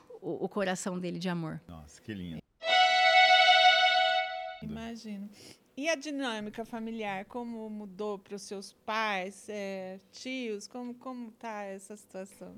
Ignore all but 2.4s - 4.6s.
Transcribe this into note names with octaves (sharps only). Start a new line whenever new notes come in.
E5 F#5